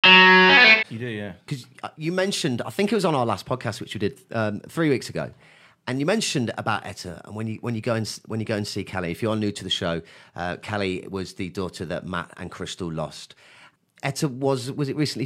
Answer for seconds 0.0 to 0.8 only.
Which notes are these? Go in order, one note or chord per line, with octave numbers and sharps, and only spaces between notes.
F#3
C#4
B3
A3